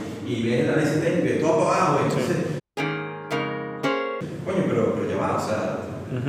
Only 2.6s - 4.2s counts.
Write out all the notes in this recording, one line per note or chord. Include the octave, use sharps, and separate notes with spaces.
G#2 D#3 A#3 C#4 G#4
F2 C#3 G#3 D#4 A#4
A#3 C#4 G#4 C5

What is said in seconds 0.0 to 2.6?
Y, y ves el análisis técnico todo para abajo. Y entonces,